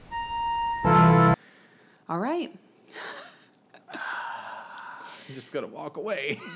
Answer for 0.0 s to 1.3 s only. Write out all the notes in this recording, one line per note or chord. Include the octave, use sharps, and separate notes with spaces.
A#5
C2 E3 E4 F4 A4 A5